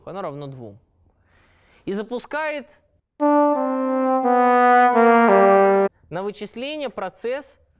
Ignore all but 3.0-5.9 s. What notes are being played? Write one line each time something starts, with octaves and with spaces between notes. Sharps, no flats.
D4
C4
B3
A#3
G3